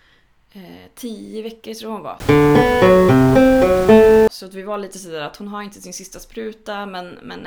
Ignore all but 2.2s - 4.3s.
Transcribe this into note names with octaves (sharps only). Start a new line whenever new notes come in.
D3
B3
F#3
C3
C4
F#3
A3